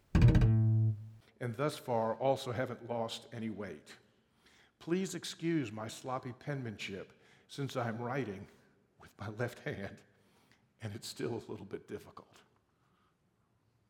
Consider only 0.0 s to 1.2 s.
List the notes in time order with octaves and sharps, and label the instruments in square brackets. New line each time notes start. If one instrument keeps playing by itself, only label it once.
[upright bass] E2
A#2
D#3
G#2
A2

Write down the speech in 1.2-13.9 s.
and thus far also haven't lost any weight. Please excuse my sloppy penmanship since I'm writing with my left hand and it's still a little bit difficult.